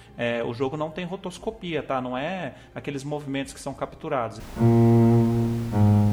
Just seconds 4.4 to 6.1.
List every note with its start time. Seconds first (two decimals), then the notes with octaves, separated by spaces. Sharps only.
4.57 A#2
5.72 G#2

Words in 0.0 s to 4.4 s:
é, o jogo não tem rotoscopia, tá? Não é aqueles movimentos que são capturados.